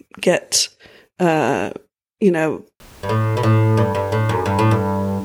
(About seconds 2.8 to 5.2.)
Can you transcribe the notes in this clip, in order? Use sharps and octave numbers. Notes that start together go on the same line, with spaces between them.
G2
A2
B2
A2
G2
G2
A2
F#2
G2
A2
G2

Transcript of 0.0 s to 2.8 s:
get, uh, you know,